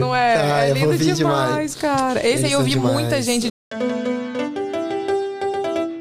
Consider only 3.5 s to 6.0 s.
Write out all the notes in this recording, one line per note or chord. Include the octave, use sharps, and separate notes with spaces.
A3
B3
A3
B3
B3
D4
G4
E4
G4
G4
G4
G4
E4
E4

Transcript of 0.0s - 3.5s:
Não é? Ah, é eu lindo vir demais, cara. Esse Eles aí eu vi demais, muita gente é.